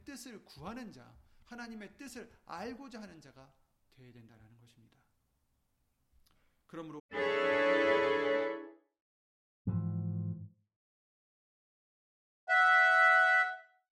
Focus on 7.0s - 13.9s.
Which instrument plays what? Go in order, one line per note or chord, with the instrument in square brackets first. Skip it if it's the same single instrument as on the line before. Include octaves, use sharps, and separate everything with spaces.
[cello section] D4 E4 G#4 A4 B4 C#5
[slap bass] G#2 E3 F3
[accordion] E5 [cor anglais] F#5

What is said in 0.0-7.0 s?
뜻을 구하는 자, 하나님의 뜻을 알고자 하는 자가 되어야 된다는 것입니다. 그러므로